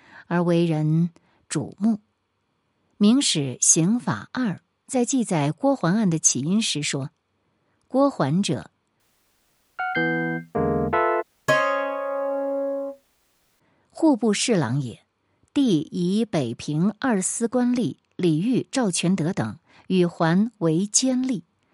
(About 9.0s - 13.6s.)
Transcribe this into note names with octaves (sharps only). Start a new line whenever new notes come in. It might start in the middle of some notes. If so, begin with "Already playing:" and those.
F#5 F6
E3 B3 G6 C7
E2 D3 G#3 A#3
F4 A4 B4 E5
C#4 C5 C#5 D#5